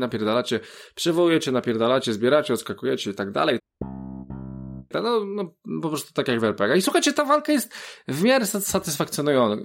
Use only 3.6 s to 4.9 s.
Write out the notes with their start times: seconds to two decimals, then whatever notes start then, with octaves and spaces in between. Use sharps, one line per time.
3.81 C2
4.30 C2